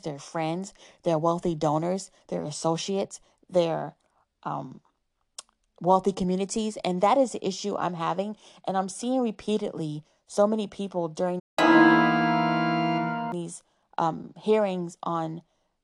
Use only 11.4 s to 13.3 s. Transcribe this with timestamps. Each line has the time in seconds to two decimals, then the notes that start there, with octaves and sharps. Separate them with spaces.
11.58 E3 A#3 B3 D#4 E4 C5 F5 F6